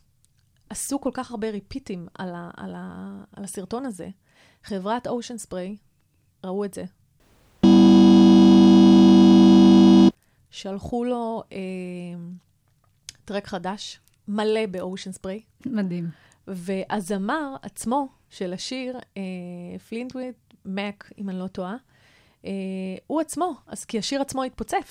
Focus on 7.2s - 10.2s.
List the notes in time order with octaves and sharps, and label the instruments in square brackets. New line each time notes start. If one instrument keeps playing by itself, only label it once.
[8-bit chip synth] G3 B3 E4